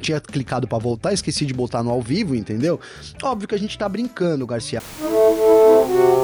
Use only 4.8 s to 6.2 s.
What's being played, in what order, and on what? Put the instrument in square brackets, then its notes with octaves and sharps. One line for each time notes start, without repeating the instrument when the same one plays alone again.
[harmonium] D#4
A3 E4
E4
A3
E4
C3
E4
C3 F#4